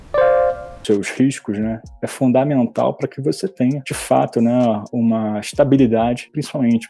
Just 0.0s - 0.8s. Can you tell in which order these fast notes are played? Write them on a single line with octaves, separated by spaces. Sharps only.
D5 C5 F5